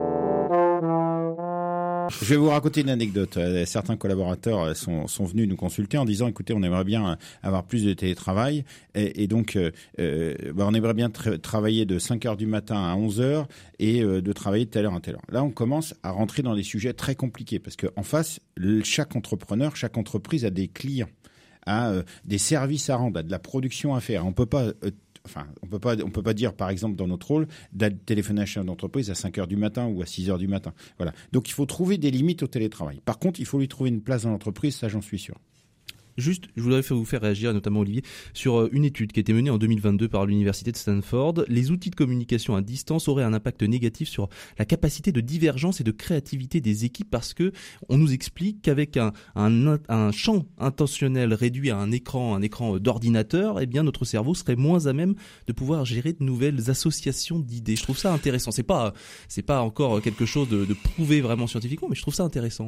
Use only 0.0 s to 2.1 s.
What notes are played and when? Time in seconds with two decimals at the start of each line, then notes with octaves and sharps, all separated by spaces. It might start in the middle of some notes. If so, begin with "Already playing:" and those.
Already playing: E2 D3
0.21 G3
0.50 F3
0.80 E3
1.38 F3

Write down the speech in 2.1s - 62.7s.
Je vais vous raconter une anecdote. Certains collaborateurs sont sont venus nous en disant écoutez, on aimerait bien avoir plus de télétravail et, donc euh, euh bah, on aimerait bien travailler de 5 heures du matin à 11 heures et euh, de travailler de telle heure à telle heure. Là, on commence à rentrer dans des sujets très compliqués parce que en face, chaque entrepreneur, chaque entreprise a des clients a des services à rendre, a de la production à faire. On peut pas enfin, on peut pas, on peut pas dire, par exemple, dans notre rôle, d'aller téléphoner à un chef d'entreprise à 5 heures du matin ou à 6 heures du matin. Voilà. Donc, il faut trouver des limites au télétravail. Par contre, il faut lui trouver une place dans l'entreprise, ça, j'en suis sûr. Juste, je voudrais vous faire réagir, notamment Olivier, sur euh, une étude qui a été menée en 2022 par l'université de Stanford. Les outils de communication à distance auraient un impact négatif sur la capacité de divergence et de créativité des équipes parce que on nous explique qu'avec un, un, un champ intentionnel réduit à un écran, un écran d'ordinateur, eh bien notre cerveau serait moins à même de pouvoir gérer de nouvelles associations d'idées. Je trouve ça intéressant. C'est pas, c'est pas encore quelque chose de, de, prouvé vraiment scientifiquement, mais je trouve ça intéressant